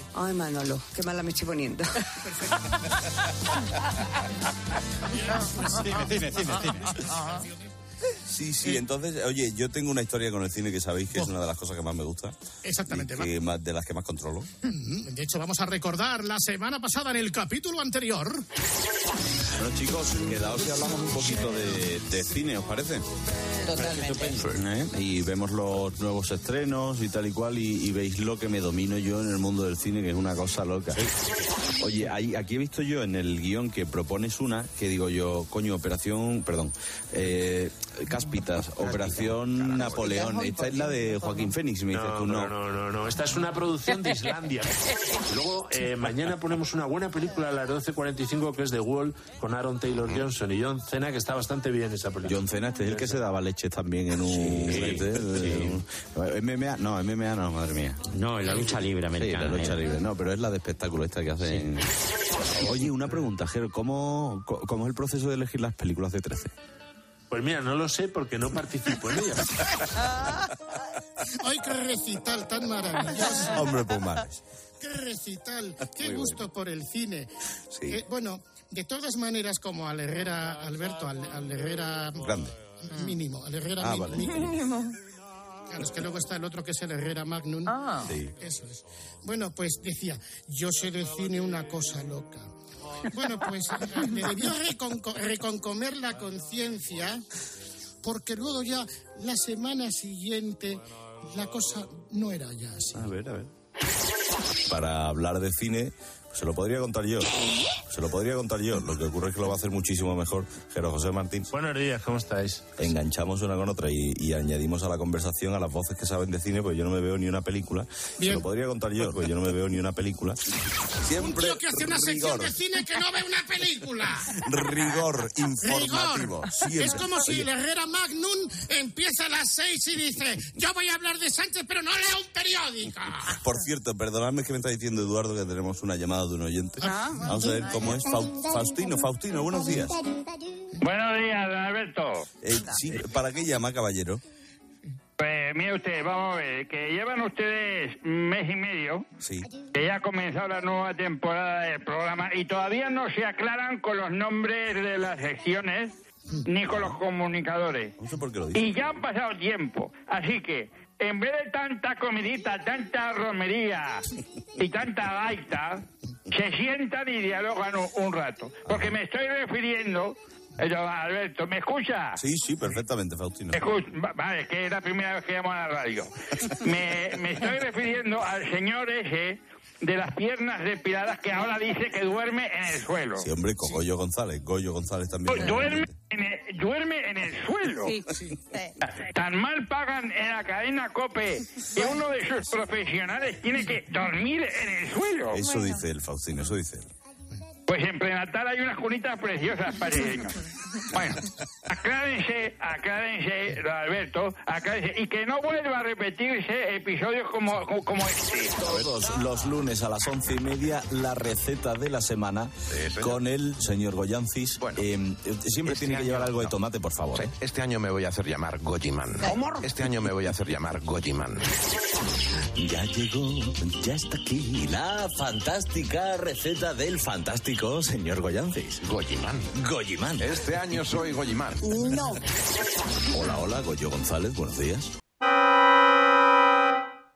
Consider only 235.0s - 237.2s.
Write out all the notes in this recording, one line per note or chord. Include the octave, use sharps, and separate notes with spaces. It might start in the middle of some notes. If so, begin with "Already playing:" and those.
C4 C#4 B4 G5 B5 D#6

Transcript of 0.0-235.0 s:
Ay, Manolo, qué mala me estoy poniendo. Cine, cine, cine, cine. Sí, sí, entonces, oye, yo tengo una historia con el cine que sabéis que es una de las cosas que más me gusta. Exactamente. y que más, de las que más controlo. De hecho, vamos a recordar la semana pasada en el capítulo anterior. Bueno, chicos, quedaos y hablamos un poquito de, de cine, ¿os parece? Totalmente. ¿Eh? Y vemos los nuevos estrenos y tal y cual, y, y veis lo que me domino yo en el mundo del cine, que es una cosa loca. Oye, ahí, aquí he visto yo en el guion que propones una, que digo yo, coño, operación, perdón, eh, Cáspitas, operación Napoleón. Esta es la de Joaquín Fénix, me dices No, tú no. no, no, no, no. Esta es una producción de Islandia. Luego, eh, mañana ponemos una buena película a las 12.45 que es The Wall con Aaron Taylor Johnson y John Cena, que está bastante bien esa película. John Cena, este es el que se daba leches también en un... este, eh, un- MMA, no, MMA no, madre mía. No, en la lucha libre americana. Sí, la lucha ¿eh? libre. No, pero es la de espectáculo esta que hacen. Oye, una pregunta, Jero. ¿Cómo, co- ¿Cómo es el proceso de elegir las películas de 13? Pues mira, no lo sé porque no participo en ella. ¡Ay, qué recital tan maravilloso! Hombre, pues más. ¡Qué recital! ¡Qué Muy gusto por el cine! Sí. Eh, bueno, de todas maneras, como al Herrera, Alberto, al, al Herrera Grande. mínimo, al Herrera Ah, vale. mínimo. Claro, es que luego está el otro que es el Herrera Magnum. Sí. Eso es. Bueno, pues decía, yo sé de cine una cosa loca. Bueno, pues me debió reconco- reconcomer la conciencia porque luego ya la semana siguiente la cosa no era ya así. A ver, a ver. Para hablar de cine, se lo podría contar yo. Se lo podría contar yo. Lo que ocurre es que lo va a hacer muchísimo mejor Jero José Martín. Buenos días, ¿cómo estáis? Enganchamos una con otra y, y añadimos a la conversación a las voces que saben de cine, pues yo no me veo ni una película. Se lo podría contar yo, pues yo no me veo ni una película. Un Siempre tío que hace una sección rigor, de cine que no ve una película. rigor informativo. Rigor. Siempre. Es como si el Herrera Magnum empieza a las seis y dice, yo voy a hablar de Sánchez, pero no leo un periódico. Por cierto, perdonadme que me está diciendo Eduardo que tenemos una llamada de un oyente. Vamos a ver cómo es. Fau- Faustino, Faustino, buenos días. Buenos días, don Alberto. Eh, sí, ¿Para qué llama, caballero? Pues mire usted, vamos a ver, que llevan ustedes un mes y medio, Sí. que ya ha comenzado la nueva temporada del programa y todavía no se aclaran con los nombres de las secciones ni con los comunicadores. No sé por qué lo dice. Y ya ha pasado tiempo, así que en vez de tanta comidita, tanta romería y tanta gaita, se sientan y dialogan un, un rato. Porque me estoy refiriendo, eh, Alberto, ¿me escucha? Sí, sí, perfectamente, Faustino. Vale, es que es la primera vez que llamo a la radio. Me, me estoy refiriendo al señor ese de las piernas depiladas que ahora dice que duerme en el suelo. Sí, hombre, con Goyo González. Goyo González también. Duerme en el, duerme en el suelo. Tan mal pagan en la cadena COPE que uno de sus profesionales tiene que dormir en el suelo. Eso dice el Faustino, eso dice él. Pues en prenatal hay unas cunitas preciosas, pareños. Bueno, aclárense, aclárense, Alberto, aclárense, y que no vuelva a repetirse episodios como, como, como este. Todos los lunes a las once y media, la receta de la semana con el señor Goyancis. Eh, siempre Este tiene que año llevar algo de tomate, por favor. ¿eh? Este año me voy a hacer llamar Gojiman. Este año me voy a hacer llamar Gojiman. Ya llegó, ya está aquí la fantástica receta del fantástico señor Goyancis. Gojiman. Goyiman. Este año soy Gojiman. No. Hola, hola, Goyo González, buenos días.